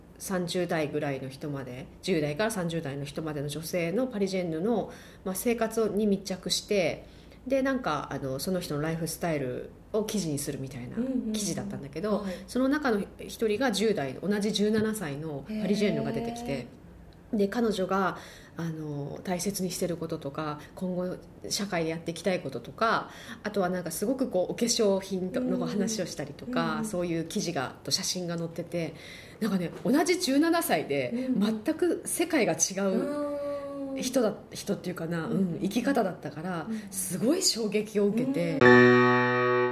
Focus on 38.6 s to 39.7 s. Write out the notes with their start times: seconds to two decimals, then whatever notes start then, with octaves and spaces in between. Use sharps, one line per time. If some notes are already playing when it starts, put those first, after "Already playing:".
38.61 B2 A6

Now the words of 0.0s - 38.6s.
30代ぐらいの人まで10代から30代の人までの女性のパリジェンヌの、まあ、生活に密着してでなんかあのその人のライフスタイルを記事にするみたいなうんうんうん。記事だったんだけど、はい。その中の一人が10代同じ17歳のパリジェンヌが出てきへて で彼女があの大切にしてることとか今後社会でやっていきたいこととかあとはなんかすごくこうお化粧品との話をしたりとか、うん。そういう記事がと写真が載ってて なんかね同じ17歳でうん。全く世界が違ううん。人だ人っていうかな、うん、生き方だったからうん。すごい衝撃を受けて。